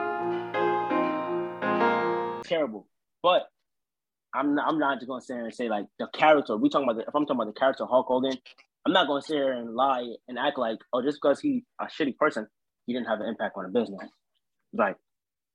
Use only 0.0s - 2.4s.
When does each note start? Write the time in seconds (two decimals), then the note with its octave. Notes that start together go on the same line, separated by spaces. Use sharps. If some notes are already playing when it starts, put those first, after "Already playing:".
Already playing: F4 G#4
0.19 A#2 F3
0.54 A#2 F3 G#4 C5
0.90 A#2 F3 C4 D#4
1.26 A#2 F3
1.62 A#2 F3 G#3 C4
1.80 A#3
1.98 A#2 F3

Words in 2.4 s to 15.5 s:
terrible. But I'm not, I'm not just gonna sit here and say like the character. We talking about the, if I'm talking about the character Hulk Hogan, I'm not gonna sit here and lie and act like oh just because he a shitty person, he didn't have an impact on the business. Like